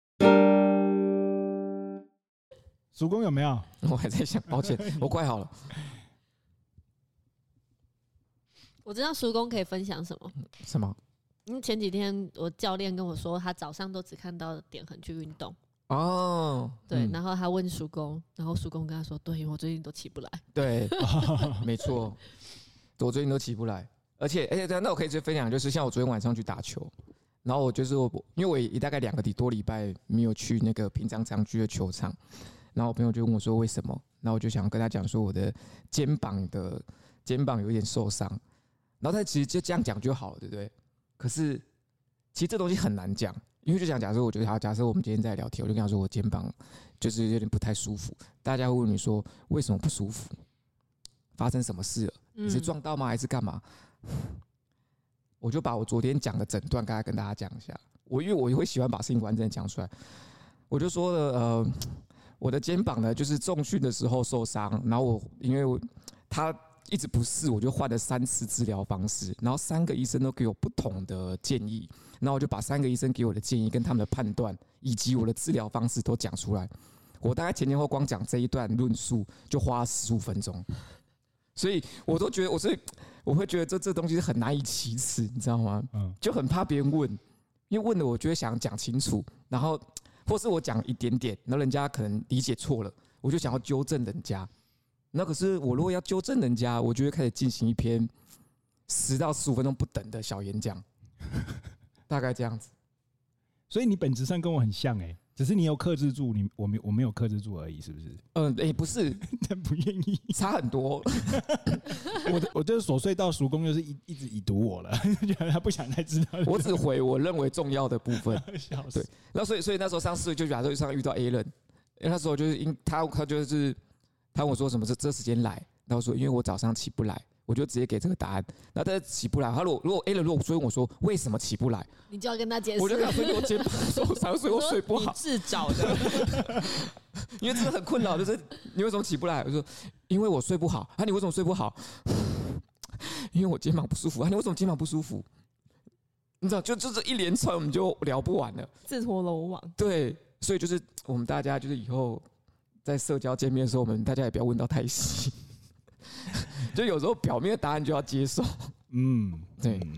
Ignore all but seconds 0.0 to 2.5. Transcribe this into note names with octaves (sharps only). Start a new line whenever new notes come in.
G3 D4 G4 A#4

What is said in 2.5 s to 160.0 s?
主公有没有？我还在想，抱歉，我快好了。我知道叔公可以分享什么？什么？因为前几天我教练跟我说，他早上都只看到点横去运动。哦，对，然后他问叔公，然后叔公跟他说：“对，我最近都起不来。”对，没错，我最近都起不来。而且，而且，那我可以再分享，就是像我昨天晚上去打球，然后我就是我，因为我也大概两个多礼拜没有去那个平常常去的球场，然后我朋友就问我说：“为什么？”然后我就想跟他讲说，我的肩膀的肩膀有点受伤。然后他其实就这样讲就好了，对不对？可是其实这东西很难讲，因为就想假设，我觉得他假设我们今天在聊天，我就跟他说我肩膀就是有点不太舒服。大家会问你说为什么不舒服？发生什么事了？你是撞到吗？还是干嘛？我就把我昨天讲的整段，刚才跟大家讲一下。我因为我也会喜欢把事情完整的讲出来，我就说了，呃，我的肩膀呢，就是重训的时候受伤，然后我因为我他。一直不适，我就换了三次治疗方式，然后三个医生都给我不同的建议，然后我就把三个医生给我的建议跟他们的判断以及我的治疗方式都讲出来。我大概前前后后光讲这一段论述就花了十五分钟，所以我都觉得我是我会觉得这这东西是很难以启齿，你知道吗？嗯，就很怕别人问，因为问了我就会想讲清楚，然后或是我讲一点点，然后人家可能理解错了，我就想要纠正人家。那可是我如果要纠正人家，我就会开始进行一篇十到十五分钟不等的小演讲，大概这样子。所以你本质上跟我很像哎，只是你有克制住你，我没我没有克制住而已，是不是？嗯，哎，不是，但不愿意，差很多。我我就是琐碎到叔公就是一一直已读我了，觉得他不想再知道。我只回我认为重要的部分。笑死。对，那所以所以那时候上次就假设上遇到 A 人，因为那时候就是因他他就是。他问我说什么这这时间来，然后说因为我早上起不来，我就直接给这个答案。那他起不来，他如果如果 A 了，如果追问我说为什么起不来，你就要跟他解释。我就跟他说我肩膀受伤，所以我睡不好。自找的，因为真的很困扰，就是你为什么起不来？我说因为我睡不好。啊，你为什么睡不好？因为我肩膀不舒服。啊，你为什么肩膀不舒服？你知道，就就这一连串，我们就聊不完了。自投罗网。对，所以就是我们大家就是以后。在社交见面的时候，我们大家也不要问到太细，就有时候表面的答案就要接受。嗯，对。